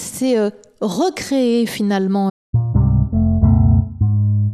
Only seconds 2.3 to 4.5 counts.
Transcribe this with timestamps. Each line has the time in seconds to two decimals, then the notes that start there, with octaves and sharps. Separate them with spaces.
2.54 A#2
2.74 C#2 G#2 C3 G3
3.12 F1 A3
3.41 C#2 F#2 B2 A3
4.01 G#2